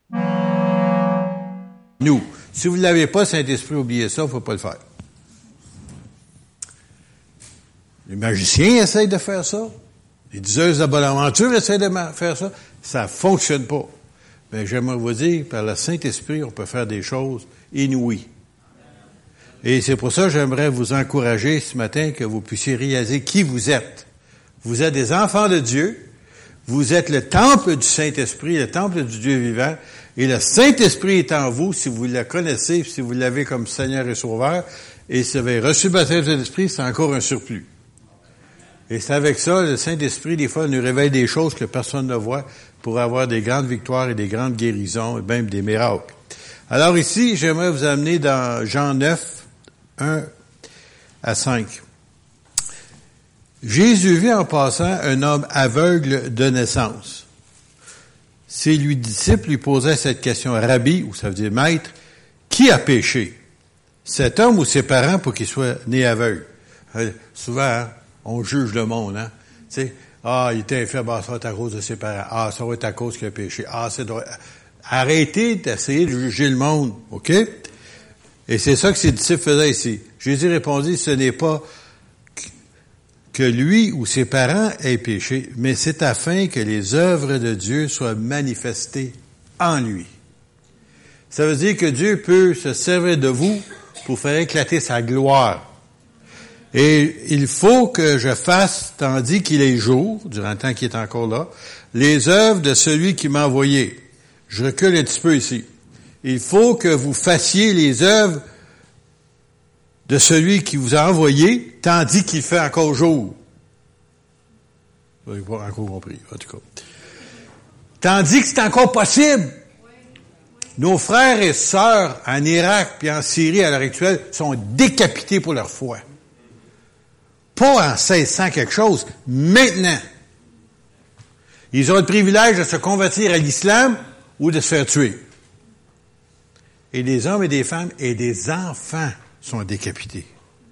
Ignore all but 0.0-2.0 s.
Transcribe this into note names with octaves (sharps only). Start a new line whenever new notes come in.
E3 F#3 A#3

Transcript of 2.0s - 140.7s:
nous. Si vous ne l'avez pas, Saint-Esprit, oubliez ça, il ne faut pas le faire. Les magiciens essayent de faire ça. Les diseuses de bonne aventure essayent de faire ça. Ça fonctionne pas. Mais j'aimerais vous dire, par le Saint-Esprit, on peut faire des choses inouïes. Et c'est pour ça que j'aimerais vous encourager ce matin que vous puissiez réaliser qui vous êtes. Vous êtes des enfants de Dieu. Vous êtes le temple du Saint-Esprit, le temple du Dieu vivant. Et le Saint-Esprit est en vous si vous le connaissez, si vous l'avez comme Seigneur et Sauveur. Et si vous avez reçu le baptême de l'Esprit, c'est encore un surplus. Et c'est avec ça, le Saint-Esprit, des fois, nous révèle des choses que personne ne voit pour avoir des grandes victoires et des grandes guérisons et même des miracles. Alors ici, j'aimerais vous amener dans Jean 9, 1 à 5. Jésus vit en passant un homme aveugle de naissance. Ses lui disciples lui posaient cette question, Rabbi, ou ça veut dire maître, qui a péché? Cet homme ou ses parents pour qu'il soit né aveugle? Euh, souvent, hein, on juge le monde, hein? Tu sais, ah, il était infirme, ah, ça va être à cause de ses parents. Ah, ça va être à cause qu'il a péché. Ah, c'est drôle. Arrêtez d'essayer de juger le monde, OK? Et c'est ça que ses disciples faisaient ici. Jésus répondit, ce n'est pas que lui ou ses parents aient péché, mais c'est afin que les œuvres de Dieu soient manifestées en lui. Ça veut dire que Dieu peut se servir de vous pour faire éclater sa gloire. Et il faut que je fasse, tandis qu'il est jour, durant le temps qu'il est encore là, les œuvres de celui qui m'a envoyé. Je recule un petit peu ici. Il faut que vous fassiez les œuvres de celui qui vous a envoyé, tandis qu'il fait encore jour. Vous n'avez pas encore compris, en tout cas. Tandis que c'est encore possible. Nos frères et sœurs en Irak puis en Syrie à l'heure actuelle sont décapités pour leur foi. Pas en 1600 quelque chose, maintenant. Ils ont le privilège de se convertir à l'islam ou de se faire tuer. Et des hommes et des femmes et des enfants sont décapités.